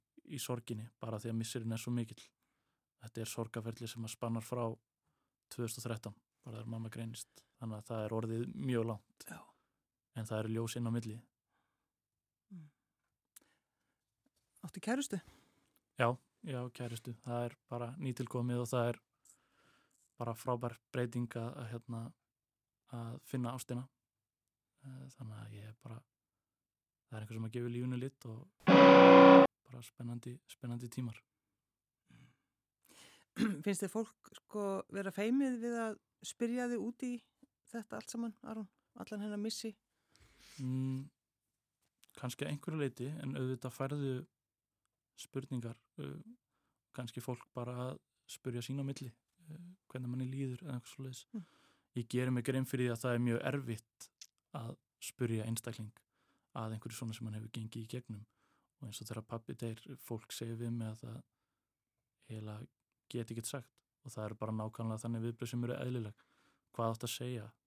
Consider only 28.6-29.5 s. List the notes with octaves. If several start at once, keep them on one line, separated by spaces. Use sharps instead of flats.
F#3 C#4 B4